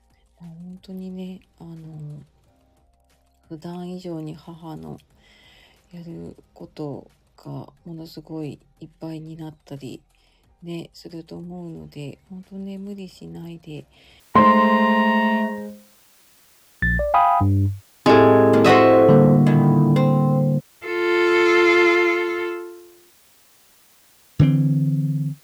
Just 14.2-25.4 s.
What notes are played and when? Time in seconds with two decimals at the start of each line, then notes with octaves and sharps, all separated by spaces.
14.36 G#3 A3 C5 A#5 C6
16.82 A#1 A6
16.99 D5
17.14 F5 G5 G#5 B5 D#6
17.41 G2
18.06 A2 G#3 C4 E4 G4
18.53 D#3 A#3
18.65 F2 F#4 A4 C5 D#5 E5
19.09 D3 G3 A#3
19.46 A#2 D#3 E4
19.96 C4
20.86 F4 A4
24.39 D3 E3 A3 C4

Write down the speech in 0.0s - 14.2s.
まあ、本当にね、あの、普段以上に母のやることがものすごいいっぱいになったりね、すると思うので、本当ね、無理しないで